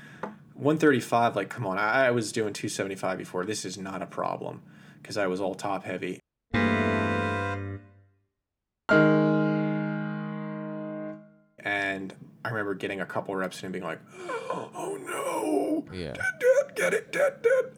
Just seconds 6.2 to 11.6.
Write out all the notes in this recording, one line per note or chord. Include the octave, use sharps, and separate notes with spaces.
E2 G2 A3 A#3 B4 C5 F5
D#3 G#3 F6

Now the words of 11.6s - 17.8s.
And I remember getting a couple reps and being like, oh no Yeah. dad, get it, dad, dad.